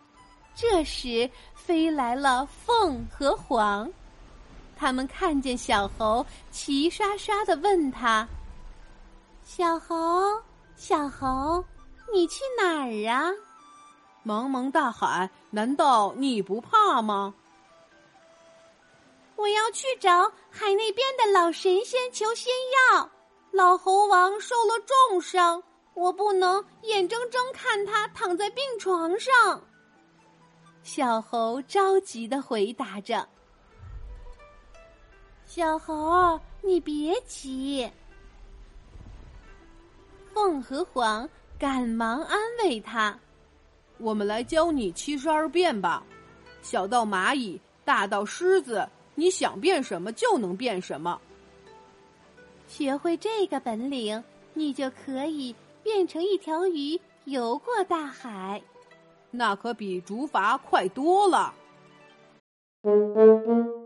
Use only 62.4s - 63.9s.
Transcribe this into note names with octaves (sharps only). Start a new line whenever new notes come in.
G#3
A3
A#3